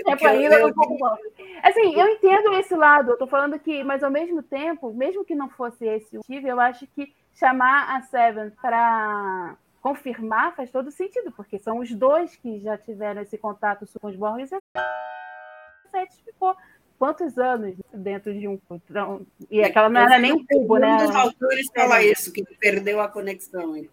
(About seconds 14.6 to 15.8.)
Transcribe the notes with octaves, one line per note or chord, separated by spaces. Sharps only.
D#5 F#5 A5 E6 F#6 G6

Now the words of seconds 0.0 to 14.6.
tempo que ainda. Eu, eu, assim, eu entendo esse lado, eu tô falando que, mas ao mesmo tempo, mesmo que não fosse esse o motivo, eu acho que chamar a Seven para confirmar faz todo sentido, porque são os dois que já tiveram esse contato com os Borges e a